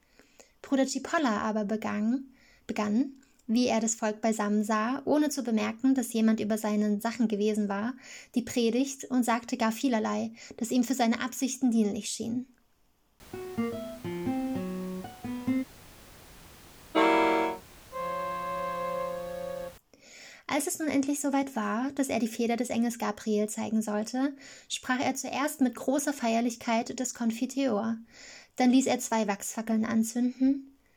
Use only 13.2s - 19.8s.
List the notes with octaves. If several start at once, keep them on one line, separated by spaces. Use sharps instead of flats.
F#4
A#3
E5
F3
C4
F#3
F#5
B3
C4
F#3 G3 A#3 E4
F3 C5 C#5